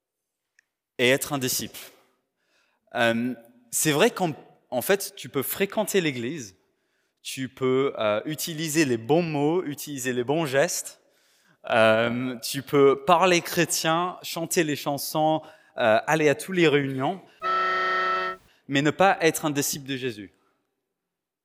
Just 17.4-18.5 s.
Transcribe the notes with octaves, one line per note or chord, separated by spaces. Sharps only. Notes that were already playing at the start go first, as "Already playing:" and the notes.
F#3 E5 E6